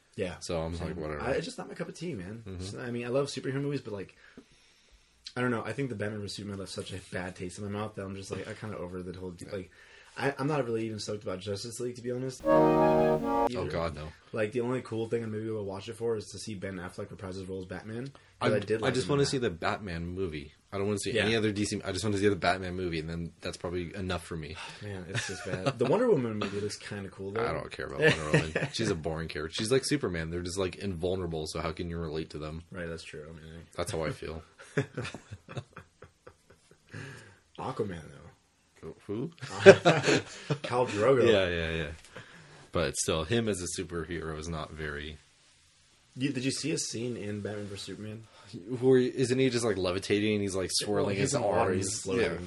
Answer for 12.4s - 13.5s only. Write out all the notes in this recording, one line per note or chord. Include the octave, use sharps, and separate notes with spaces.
D#3 F#3 A#3 D#4 C#5
D#5
G#5
G#5
A#2 A#3 C#4